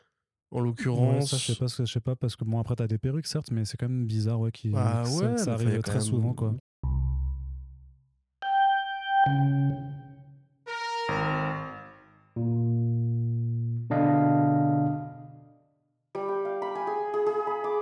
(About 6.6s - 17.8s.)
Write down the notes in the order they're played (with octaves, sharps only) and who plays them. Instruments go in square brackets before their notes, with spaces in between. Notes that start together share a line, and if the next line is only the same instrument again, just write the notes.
[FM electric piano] C2
[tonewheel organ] G5
C#3
[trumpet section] A#4
[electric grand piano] G#1
[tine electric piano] A#2
B2 D3 D4 D#5 F5
[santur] G3
G5
F5
B5
G#5
G#4
G#4
G#4
B5
D6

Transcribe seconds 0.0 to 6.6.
En l'occurrence, je sais pas, je sais pas, parce que bon, après, t'as des perruques, certes, mais c'est quand même bizarre, ouais, qui, Ah que ouais, ça, arrive très même- souvent, quoi.